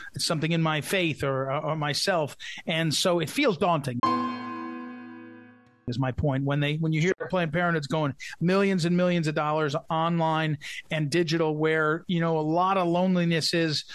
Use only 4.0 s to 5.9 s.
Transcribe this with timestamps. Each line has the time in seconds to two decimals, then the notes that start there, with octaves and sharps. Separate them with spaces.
4.03 A2 B3 C6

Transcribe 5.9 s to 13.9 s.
Is my point when they when you hear Planned Parenthood's going millions and millions of dollars online and digital, where you know a lot of loneliness is.